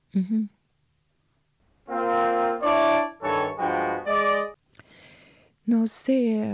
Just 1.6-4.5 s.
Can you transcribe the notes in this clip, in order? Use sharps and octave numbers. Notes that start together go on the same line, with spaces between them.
A#3 C4 F4
D4 E4 C#5 D5
G2 D#3 E3 A4 C#5
G2 F3 G#3 B3 F#4 G5
G#3 D5 D#5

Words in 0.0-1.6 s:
mm. -hmm